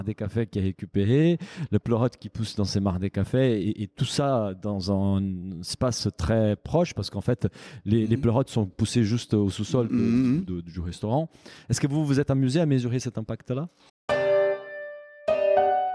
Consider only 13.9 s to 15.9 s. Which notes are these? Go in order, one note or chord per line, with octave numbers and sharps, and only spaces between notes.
C3 D#3 G3 D4 D5
G3 D4 G4 D#5
F#5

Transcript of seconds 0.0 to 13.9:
des cafés qui est récupéré, le pleurote qui pousse dans ces marcs des cafés et, et tout ça dans un se passe très proche parce qu'en fait les, les, mhm. pleurotes sont poussées juste au sous-sol mhm. du restaurant. Est-ce que vous vous êtes amusé à mesurer cet impact-là?